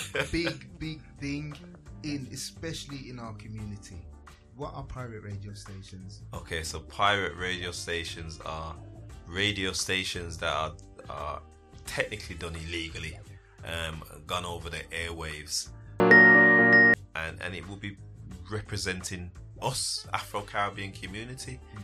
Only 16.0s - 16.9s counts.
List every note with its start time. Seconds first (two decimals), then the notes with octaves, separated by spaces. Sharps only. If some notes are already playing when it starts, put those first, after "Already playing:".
Already playing: A#2 F#3 A#3 D4
16.11 A#3 A#6
16.35 D4
16.59 A#2
16.73 A#6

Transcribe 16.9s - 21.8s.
and and it will be representing us, Afro Caribbean community,